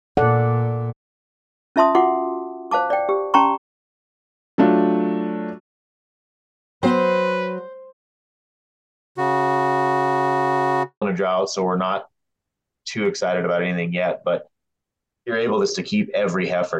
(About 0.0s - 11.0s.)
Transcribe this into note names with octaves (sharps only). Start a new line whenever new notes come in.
A#2 A4 D5 F#5
C#4 F4 E5 A5 C6 D#6
F4 F#4 F#5 C6 D6
C5 F5 A5 D6
D5 G5
G4
C#4 G5 A5 A#5 C6 C#6
F#3 A3 D4 F4
F#3 B3 F#4 B4 C5 G5
C#3 F#4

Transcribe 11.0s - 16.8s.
in a drought so we're not too excited about anything yet, but you're able just to keep every heifer